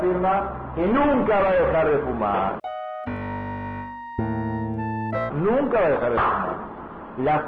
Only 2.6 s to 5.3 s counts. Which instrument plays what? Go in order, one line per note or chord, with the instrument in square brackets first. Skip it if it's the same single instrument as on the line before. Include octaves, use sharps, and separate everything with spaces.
[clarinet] D#5 [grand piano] F#5
[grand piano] G1 [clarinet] B3
[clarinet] A#5
[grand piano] D#2 [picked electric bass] A2
[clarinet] A5
[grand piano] A#1 C5 [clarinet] E5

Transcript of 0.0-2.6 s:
firma que nunca va a dejar de fumar,